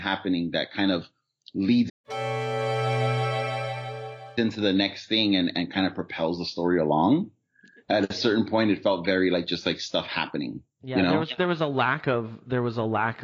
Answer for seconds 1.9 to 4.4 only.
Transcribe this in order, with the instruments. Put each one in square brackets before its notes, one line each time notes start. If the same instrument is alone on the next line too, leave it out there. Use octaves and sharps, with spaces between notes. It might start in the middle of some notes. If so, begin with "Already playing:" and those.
[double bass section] B2 [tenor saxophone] A4 [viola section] C#5 E5 [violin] D5 G5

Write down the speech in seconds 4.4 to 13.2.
into the next thing and, and kind of propels the story along. At a certain point, it felt very like just like stuff happening. Yeah, You know? there was there was a lack of there was a lack